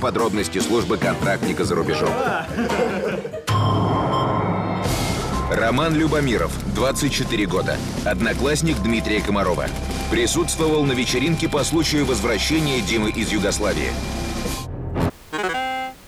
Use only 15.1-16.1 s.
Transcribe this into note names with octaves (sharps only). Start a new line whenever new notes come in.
D#3
G#3
F#3
E3
C4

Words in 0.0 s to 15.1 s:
подробности службы контрактника за рубежом. Роман Любомиров, 24 года, одноклассник Дмитрия Комарова. Присутствовал на вечеринке по случаю возвращения Димы из Югославии.